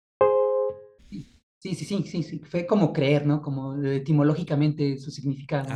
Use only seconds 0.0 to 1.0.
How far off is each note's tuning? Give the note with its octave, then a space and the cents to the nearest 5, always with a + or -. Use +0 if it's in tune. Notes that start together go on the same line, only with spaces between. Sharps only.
G#4 +0 C5 +0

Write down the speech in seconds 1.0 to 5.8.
Sí, sí, sí, sí, sí, fe como creer, ¿no? Como etimológicamente su significado, ¿no?